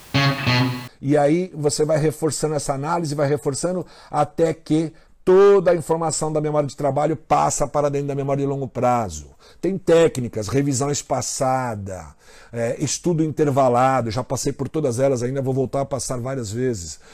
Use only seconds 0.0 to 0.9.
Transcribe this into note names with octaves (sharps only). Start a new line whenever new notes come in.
C#3
B2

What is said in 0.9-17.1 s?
E aí você vai reforçando essa análise, vai reforçando até que toda a informação da memória de trabalho passa para dentro da memória de longo prazo. Tem técnicas, revisão espaçada, é, estudo intervalado, já passei por todas elas, ainda vou voltar a passar várias vezes.